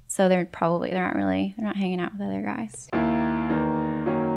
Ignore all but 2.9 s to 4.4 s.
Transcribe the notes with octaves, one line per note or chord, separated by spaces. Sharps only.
D#2 D#3 A#3 E4
E2 D#3 A#3
F#2 D#3 F#3 A#3 C#4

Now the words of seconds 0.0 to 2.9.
So they're probably they're not really they're not hanging out with other guys.